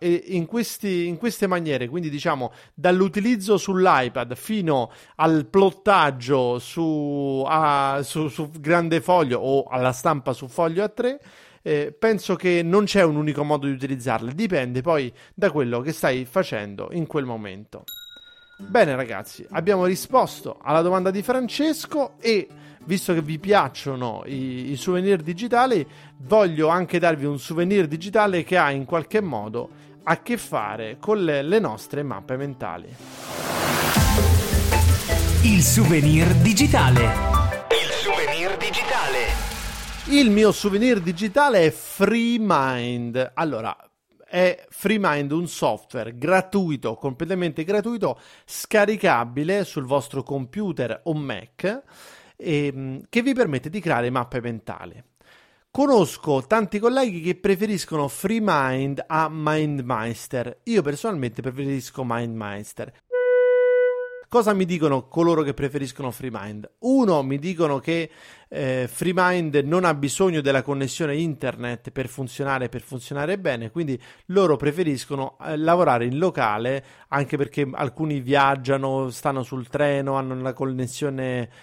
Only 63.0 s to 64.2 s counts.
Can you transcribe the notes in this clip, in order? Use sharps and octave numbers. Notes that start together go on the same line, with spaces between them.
B4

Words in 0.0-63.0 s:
E in, questi, in queste maniere, quindi diciamo dall'utilizzo sull'iPad fino al plottaggio su, a, su, su grande foglio o alla stampa su foglio A3, eh, penso che non c'è un unico modo di utilizzarle, dipende poi da quello che stai facendo in quel momento. Bene ragazzi, abbiamo risposto alla domanda di Francesco e visto che vi piacciono i, i, souvenir digitali, voglio anche darvi un souvenir digitale che ha in qualche modo a che fare con le, le nostre mappe mentali. Il souvenir digitale. Il mio souvenir digitale è FreeMind. Allora, è FreeMind un software gratuito, completamente gratuito, scaricabile sul vostro computer o Mac, ehm, che vi permette di creare mappe mentali. Conosco tanti colleghi che preferiscono FreeMind a MindMeister. Io personalmente preferisco MindMeister.